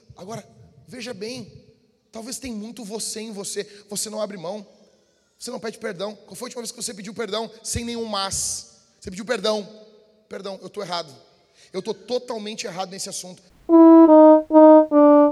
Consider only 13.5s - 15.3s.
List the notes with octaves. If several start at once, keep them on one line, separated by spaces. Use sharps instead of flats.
E4
D#4
D#4
D4